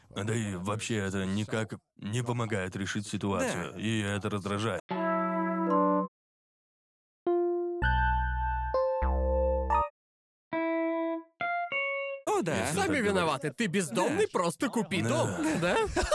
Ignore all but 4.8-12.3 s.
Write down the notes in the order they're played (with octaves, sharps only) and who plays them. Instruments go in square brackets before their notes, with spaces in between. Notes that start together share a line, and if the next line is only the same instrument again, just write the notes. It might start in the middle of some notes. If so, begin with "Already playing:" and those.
[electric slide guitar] F#3 A5 [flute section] E4
[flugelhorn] D4 [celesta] B4 C6
[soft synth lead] F4
[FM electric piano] B1 F#6 G6 [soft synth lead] A5
[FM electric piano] C5
[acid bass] C2
[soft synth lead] D5 [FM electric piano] A5 A#5 D#6
[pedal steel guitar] E4
F5
C#5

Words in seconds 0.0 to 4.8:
Да и вообще это никак не помогает решить ситуацию. Да. И это раздражает.